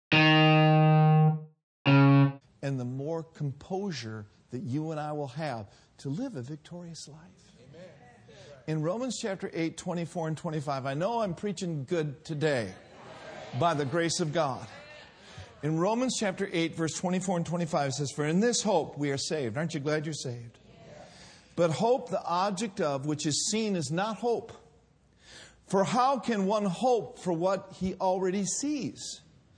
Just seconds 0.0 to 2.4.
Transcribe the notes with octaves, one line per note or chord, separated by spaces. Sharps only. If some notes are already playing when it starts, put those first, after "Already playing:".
D#3
C#3